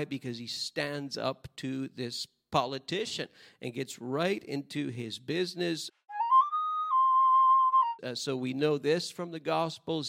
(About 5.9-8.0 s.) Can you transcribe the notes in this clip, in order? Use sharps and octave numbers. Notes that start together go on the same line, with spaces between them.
G#5
A#5
C6
D6
D#6
C6
C6
A#5